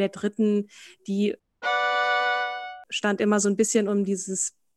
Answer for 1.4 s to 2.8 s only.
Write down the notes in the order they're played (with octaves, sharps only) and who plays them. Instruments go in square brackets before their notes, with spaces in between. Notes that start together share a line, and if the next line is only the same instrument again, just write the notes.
[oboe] B4 [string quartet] D5 [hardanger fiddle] F#5